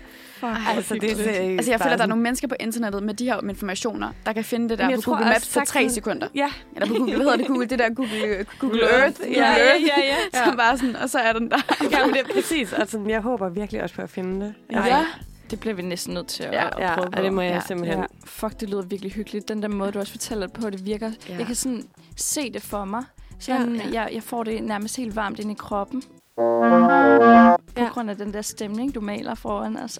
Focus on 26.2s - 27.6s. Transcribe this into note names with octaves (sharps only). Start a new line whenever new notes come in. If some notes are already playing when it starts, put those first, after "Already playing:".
A#2
A#3
F3
C#4
A#2
A#3
F3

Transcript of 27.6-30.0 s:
På Ja. grund af den der stemning, du maler foran os.